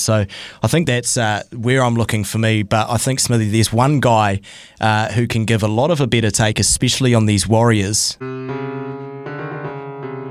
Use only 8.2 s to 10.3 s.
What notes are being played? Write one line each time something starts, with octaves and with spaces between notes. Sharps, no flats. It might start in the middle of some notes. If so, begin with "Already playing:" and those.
Already playing: C3
C#3
D3
D#3
D3
C#3
C3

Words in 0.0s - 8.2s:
So I think that's uh, where I'm looking for me. But I think, Smithy, there's one guy uh, who can give a lot of a better take, especially on these Warriors.